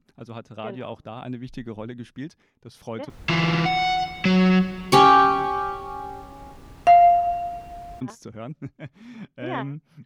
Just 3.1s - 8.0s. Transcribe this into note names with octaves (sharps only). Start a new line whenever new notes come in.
E3 F4
F#5
F#3
C#4 G4 C#6
F5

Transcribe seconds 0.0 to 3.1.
Genau. Also hat Radio genau. auch da eine wichtige Rolle gespielt. Das freut ja.